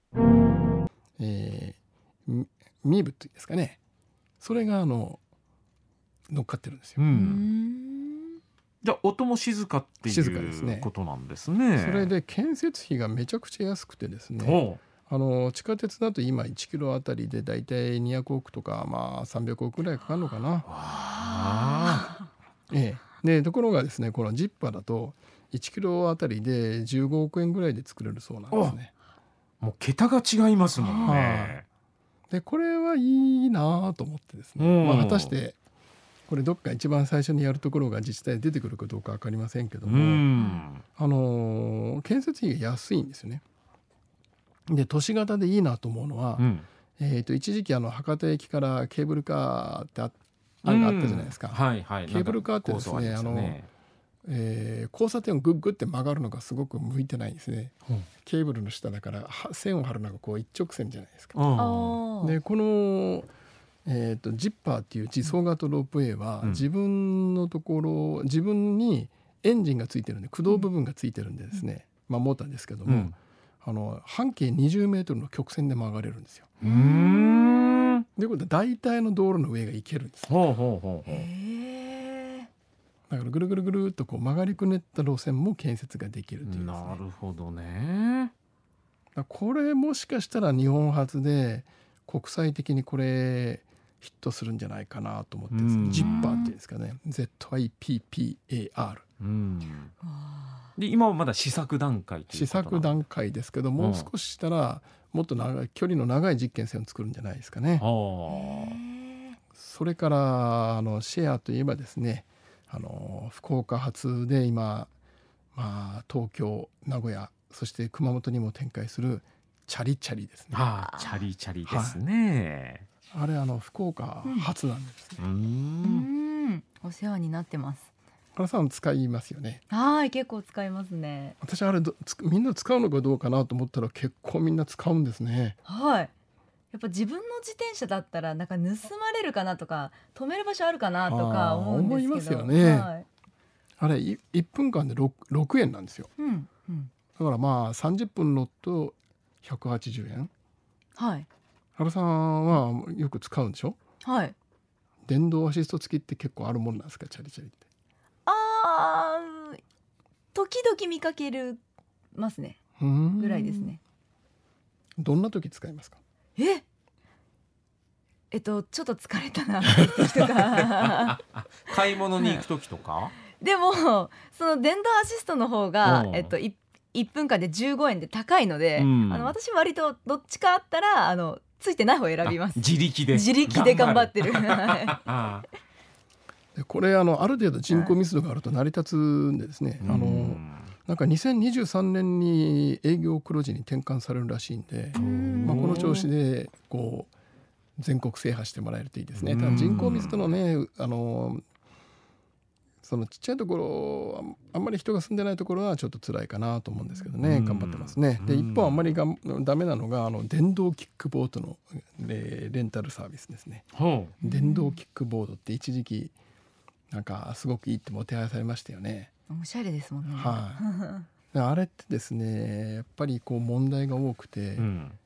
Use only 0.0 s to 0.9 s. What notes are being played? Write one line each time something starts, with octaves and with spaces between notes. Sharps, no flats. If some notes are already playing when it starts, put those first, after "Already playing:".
F#1 C3 E3 A#3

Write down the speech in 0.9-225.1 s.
えー、ミミーブっていうんですかね。それがあの乗っかってるんですよ。うあうん。んじゃあ音も静かって静かですねいうことなんですね。それで建設費がめちゃくちゃ安くてですね。ほ あの地下鉄だと今1キロあたりでだいたい200億とかまあ300億ぐらいかかるのかな。ええ、でところがですねこのジッパーだと 1キロあたりで15億円ぐらいで作れるそうなんですね。あもう桁が違いますもんねでこれはいいなと思ってですね、うん。まあ、果たしてこれどっか一番最初にやるところが自治体で出てくるかどうか分かりませんけどうも、ん。あのー建設費が安いんですよね。で都市型でいいなと思うのは、うん。えー、と一時期あの博多駅からケーブルカーってああったじゃないですか。はいはい。ケーブルカーってですねありましたえー交差点をグッグって曲がるのがすごく向いてないんですね。うん。ケーブルの下だからは線を張るのがこう一直線じゃないですか。でこの、えー、とジッパーっていう自走型ロープウェイは、うん。自分のところ自分にエンジンがついてるんで駆動部分がついてるんでですね、まあ、モーターですけども、うん。あの半径20メートルの曲線で曲がれるんですよ。ということで大体の道路の上が行けるんです。ほうほうほうほうだからぐるぐるぐるっとこう曲がりくねった路線も建設ができるというね。なるほどね。これもしかしたら日本初で国際的にこれヒットするんじゃないかなと思ってですうん。ねジッパーっていうんですかね。ZIPPAR うん。わで今はまだ試作段階試作段階ですけどもう少ししたらもっと長い距離の長い実験船を作るんじゃないですかね。それからあのシェアといえばですねあの福岡発で今、まあ、東京名古屋そして熊本にも展開するチャリチャリですね。あーチャリチャリですね、あれあの福岡発なんですね。うんんお世話になってます原さん使いますよね。はい結構使いますね私あれどつみんな使うのかどうかなと思ったら結構みんな使うんですね。はいやっぱ自分の自転車だったらなんか盗まれるかなとか止める場所あるかなとか思うんですけどますよね。はい。あれい1分間で 6, 6円なんですよ。うんうん。だからまあ30分乗っと 180円。はい。原さんはよく使うんでしょ？はい。電動アシスト付きって結構あるもんなんですか？チャリチャリって。あー時々見かけるますね。ぐらいですね。どんな時使いますか？え？えっとちょっと疲れたなっていう時とか買い物に行く時とか？でもその電動アシストの方がうん。えっとい 1分間で15円で高いので、うん。あの私割とどっちかあったらあのついてない方を選びます。あ自力で。自力で頑張ってる。はい。あでこれあのある程度人口密度があると成り立つんでですね、ーあのうん なんか2023年に営業黒字に転換されるらしいんで、うんまあ、この調子でこう 全国制覇してもらえるといいですね。うんただ人口密度のねあのそのちっちゃいところあんまり人が住んでないところはちょっと辛いかなと思うんですけどね、うん頑張ってますね。でうん一方あんまりがダメなのがあの電動キックボードの、えーレンタルサービスですね。ほ電動キックボードって一時期なんかすごくいいってもてはやされましたよね。おしゃれですもんね。はい、であれってですねやっぱりこう問題が多くて、ううん。